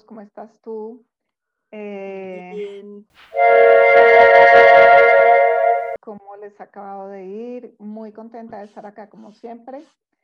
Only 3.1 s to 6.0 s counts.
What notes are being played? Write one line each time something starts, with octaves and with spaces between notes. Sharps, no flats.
A#4 C#5 E5 F5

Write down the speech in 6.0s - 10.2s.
¿Cómo les ha acabado de ir? Muy contenta de estar acá, como siempre,